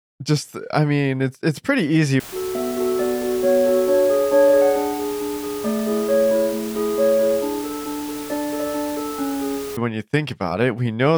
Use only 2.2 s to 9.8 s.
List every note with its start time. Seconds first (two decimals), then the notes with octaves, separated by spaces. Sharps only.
2.32 F#4 A4
2.55 B3 E5
2.77 F#4 A4
2.99 B3 D5
3.21 F#4 A4
3.43 B3 C#5
3.65 F#4 A4
3.87 D4 C#5
4.10 G#4
4.32 D4 C#5
4.47 D5
4.53 G#4
4.62 F#5
4.75 D4
4.99 G#4
5.20 D4
5.43 G#4
5.64 A3 D5
5.87 E4 G#4
6.08 A3 C#5
6.31 E4 G#4
6.53 A3
6.75 E4 G#4
6.98 A3 C#5
7.19 E4 G#4
7.42 D4
7.64 A4
7.86 D4
8.09 A4
8.30 D4 D5
8.53 A4
8.60 D5
8.74 D4
8.97 A4
9.18 C#4
9.41 G#4